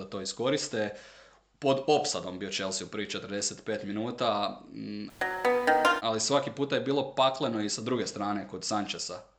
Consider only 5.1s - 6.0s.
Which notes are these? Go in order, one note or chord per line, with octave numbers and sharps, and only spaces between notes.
F#3
B3
D#3
F4